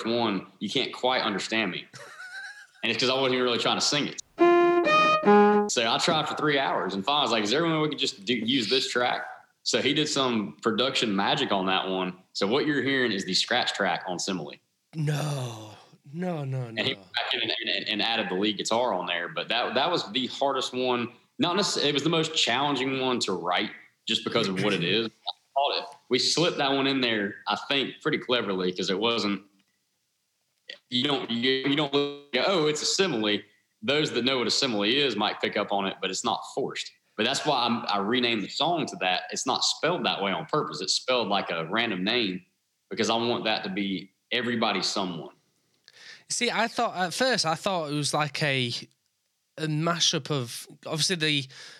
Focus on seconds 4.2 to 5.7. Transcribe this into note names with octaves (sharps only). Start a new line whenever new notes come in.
F4
D#5
G#3